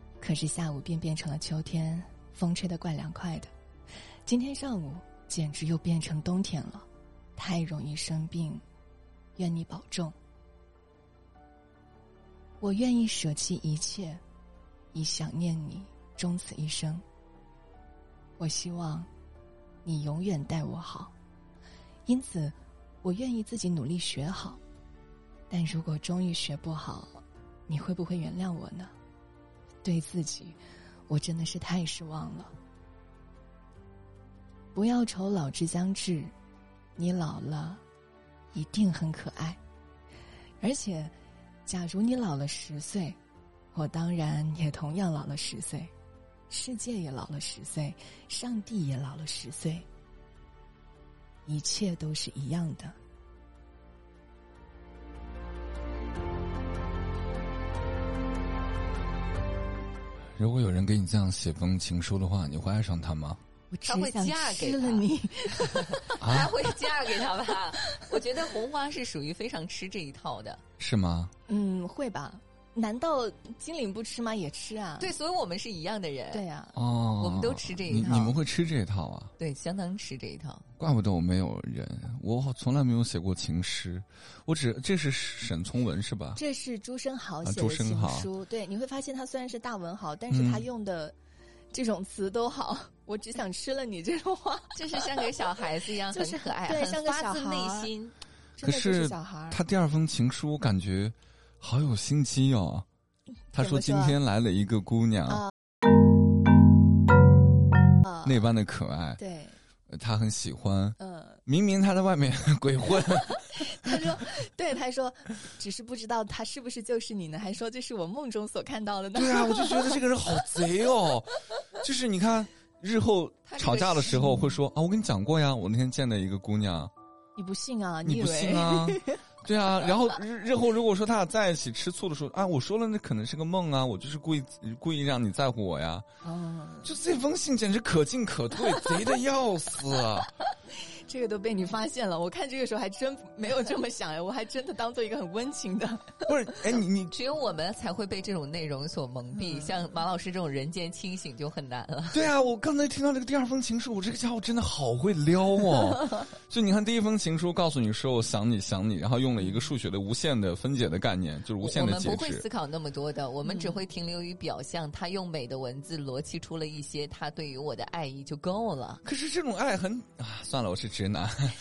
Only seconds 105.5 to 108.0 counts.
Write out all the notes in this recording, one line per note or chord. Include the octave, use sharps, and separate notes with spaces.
F#2 D#3 G#3 B3 A#4 A#5
F#2 D#3 G#3 B3
F#2 C#3 F#3 B4 B5
F#2 C#3 F#3